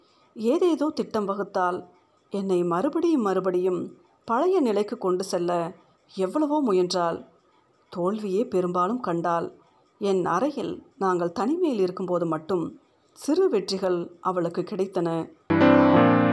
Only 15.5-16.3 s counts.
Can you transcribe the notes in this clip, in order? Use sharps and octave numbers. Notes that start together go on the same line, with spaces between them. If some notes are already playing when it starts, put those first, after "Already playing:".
Already playing: G2 E3 D4 E4
C4 D4
A#2 F3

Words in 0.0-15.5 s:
ஏதேதோ திட்டம் வகுத்தால் என்னை மறுபடியும் மறுபடியும் பழைய நிலைக்கு கொண்டு செல்ல எவ்வளவோ முயன்றாள். தோல்வியே பெரும்பாலும் கண்டாள். என் அறையில் நாங்கள் தனிமையில் இருக்கும்போது மட்டும் சிறு வெற்றிகள் அவளுக்கு கிடைத்தன.